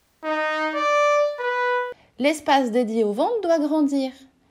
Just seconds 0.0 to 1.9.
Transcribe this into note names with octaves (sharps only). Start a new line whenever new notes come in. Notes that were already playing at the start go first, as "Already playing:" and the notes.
D#4
D5
B4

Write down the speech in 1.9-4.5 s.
l'espace dédié au ventre doit grandir.